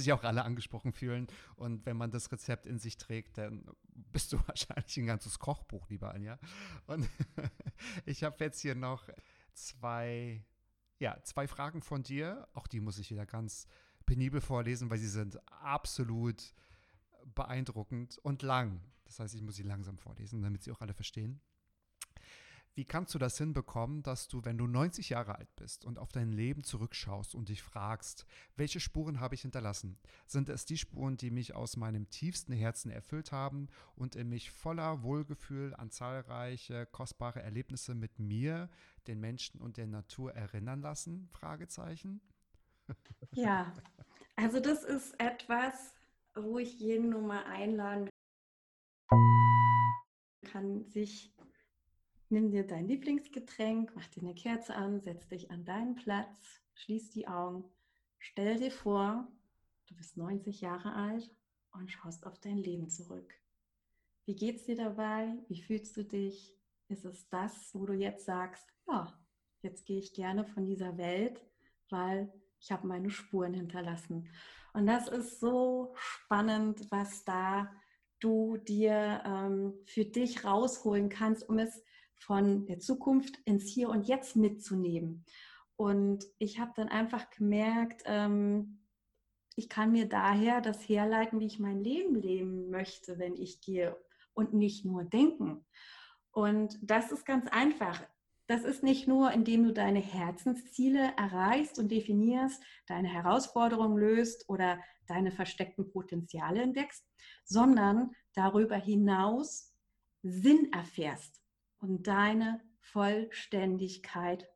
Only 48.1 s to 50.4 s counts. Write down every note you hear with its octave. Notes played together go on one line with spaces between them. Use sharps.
A#2 B5